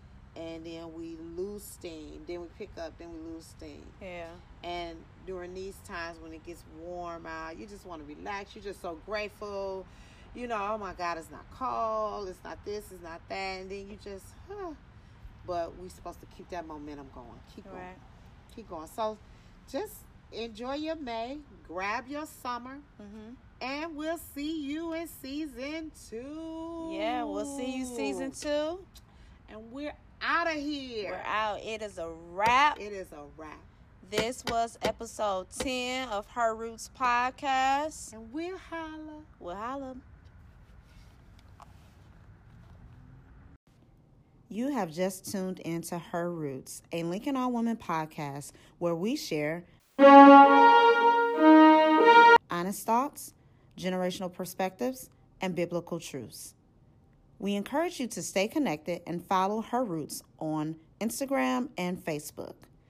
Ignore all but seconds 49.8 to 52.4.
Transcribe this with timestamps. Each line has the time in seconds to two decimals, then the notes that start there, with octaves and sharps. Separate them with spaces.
50.03 C#4
50.48 A#4
51.38 D#4
52.04 A#4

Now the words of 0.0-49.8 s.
and then we lose steam. Then we pick up, then we lose steam. Yeah. And during these times when it gets warm out, you just want to relax. You're just so grateful. You know, oh my God, it's not cold. It's not this. It's not that. And then you just, huh. But we're supposed to keep that momentum going. Keep going. Right. Keep going. So just enjoy your May. Grab your summer. Mm-hmm. And we'll see you in season two. Yeah, we'll see you season two. And we're out of here. We're out. It is a wrap. It is a wrap. This was episode 10 of Her Roots Podcast. And we'll holla. We'll holla. You have just tuned into Her Roots, a Lincoln All Women podcast where we share